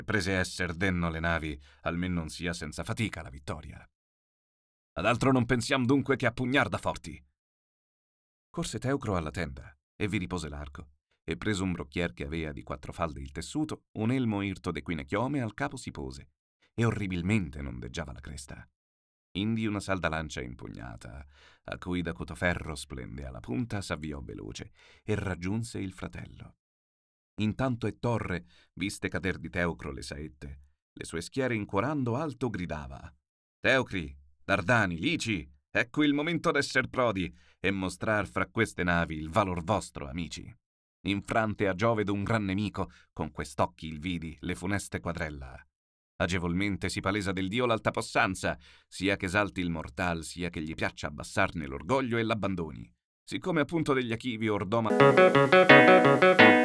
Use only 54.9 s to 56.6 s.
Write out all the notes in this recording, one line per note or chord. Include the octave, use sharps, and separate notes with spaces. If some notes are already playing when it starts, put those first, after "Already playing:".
Already playing: G#3 B3
C#3
F#3
C#3
F#3
C#3 B3 D#4
F#3
C#3
F#3
A2 B3 D#4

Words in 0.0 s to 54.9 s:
prese esser denno le navi, almen non sia senza fatica la vittoria. Ad altro non pensiam dunque che a pugnar da forti. Corse Teucro alla tenda e vi ripose l'arco, e preso un brocchier che avea di quattro falde il tessuto, un elmo irto de quinachiome al capo si pose, e orribilmente ondeggiava la cresta. Indi una salda lancia impugnata, a cui d'acuto ferro splende alla punta, s'avviò veloce e raggiunse il fratello. Intanto Torre, viste cader di Teucro le saette, le sue schiere incuorando alto gridava Teucri, Dardani, Lici, ecco il momento d'esser prodi e mostrar fra queste navi il valor vostro, amici. Infrante a Giove d'un gran nemico, con quest'occhi il vidi, le funeste quadrella. Agevolmente si palesa del Dio l'alta possanza, sia che esalti il mortal, sia che gli piaccia abbassarne l'orgoglio e l'abbandoni siccome appunto degli Achivi ordoma